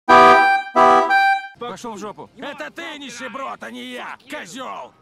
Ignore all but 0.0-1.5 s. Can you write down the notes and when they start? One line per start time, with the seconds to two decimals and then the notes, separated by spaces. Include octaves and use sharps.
0.09 B3 E4 G4 G5
0.76 B3 E4 G4 E5
1.10 G5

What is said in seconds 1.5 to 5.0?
Пошел в жопу. Это ты нищеброд, а не я! Козел!